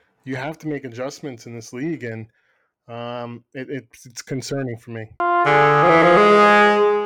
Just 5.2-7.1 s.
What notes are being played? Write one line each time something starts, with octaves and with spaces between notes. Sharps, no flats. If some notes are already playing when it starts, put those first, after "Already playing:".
Already playing: F4
D3 G#4
F3
E3
F3
G#3
G#4